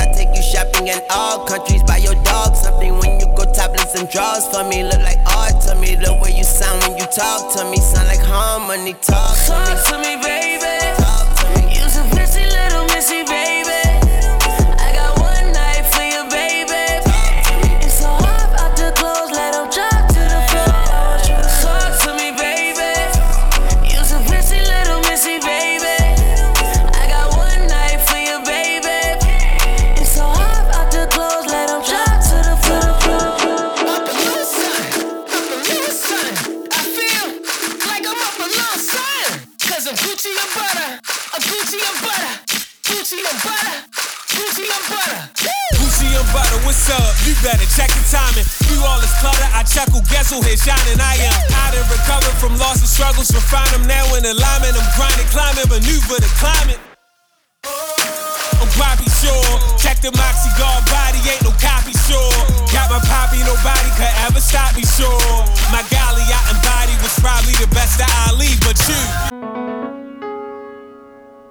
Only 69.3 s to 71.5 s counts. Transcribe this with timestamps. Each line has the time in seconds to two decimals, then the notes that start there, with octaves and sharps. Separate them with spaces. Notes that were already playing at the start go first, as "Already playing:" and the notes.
Already playing: B3
69.42 A3
69.55 B3
69.68 A3
69.82 C#4
70.22 G#4